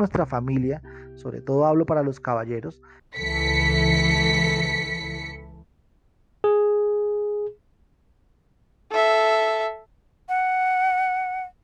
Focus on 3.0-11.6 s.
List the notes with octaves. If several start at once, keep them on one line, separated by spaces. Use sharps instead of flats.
C#2 E3 A4 B6 C#7
G#4
A4 E5
F#5